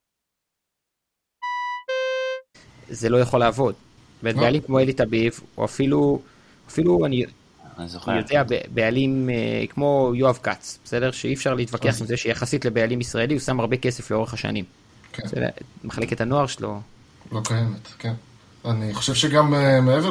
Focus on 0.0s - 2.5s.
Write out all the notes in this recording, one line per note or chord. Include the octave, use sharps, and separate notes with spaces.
B5
C5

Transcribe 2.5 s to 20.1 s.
זה לא יכול לעבוד. ואת בעלים כמו אלי טביב, או אפילו, אפילו אני, אני יודע, בעלים uh, כמו יואב כץ, בסדר? שאי אפשר להתווכח עם זה שיחסית לבעלים ישראלי הוא שם הרבה כסף לאורך השנים. כן. מחלקת הנוער שלו. לא קיימת, כן. אני חושב שגם uh, מעבר